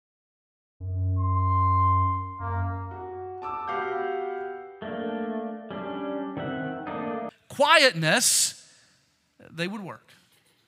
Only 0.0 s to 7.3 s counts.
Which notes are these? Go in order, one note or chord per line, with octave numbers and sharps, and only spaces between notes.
F#2
C6
F#2 A#3
F#4
A5 D6 E6
B3 F#4 G4 F5 F#5 G6
A3 A#3 D4
G3 C#4 D4
D#3 C4 E5 F#5
A3 A#3 D4 D#4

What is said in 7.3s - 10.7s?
quietness they would work.